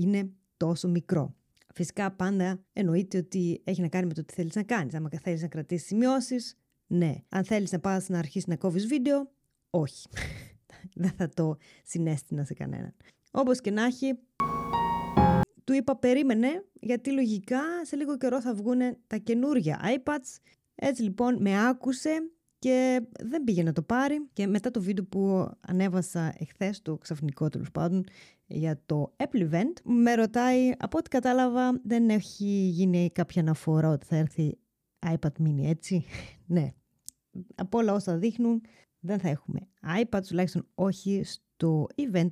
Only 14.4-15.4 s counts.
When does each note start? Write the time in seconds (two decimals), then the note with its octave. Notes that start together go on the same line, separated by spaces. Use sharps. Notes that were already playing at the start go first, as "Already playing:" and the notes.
Already playing: G#1 A#3 C#6
14.73 A#5
15.17 F2 C3 G3 G#5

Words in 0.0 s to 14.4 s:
είναι τόσο μικρό. Φυσικά πάντα εννοείται ότι έχει να κάνει με το τι θέλεις να κάνεις. Αν θέλεις να κρατήσεις σημειώσεις, ναι. Αν θέλεις να πας να αρχίσεις να κόβεις βίντεο, όχι. δεν θα το συνέστηνα σε κανέναν. Όπως και να έχει,